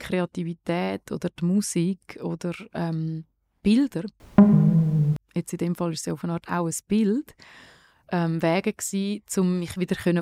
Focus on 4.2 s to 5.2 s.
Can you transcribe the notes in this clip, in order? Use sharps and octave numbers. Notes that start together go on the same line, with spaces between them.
G#3
D#3
E3
D#3
D3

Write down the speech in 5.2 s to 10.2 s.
jetzt in dem Fall ist es auf eine Art auch ein Bild, ähm, Wege gewesen, um mich wieder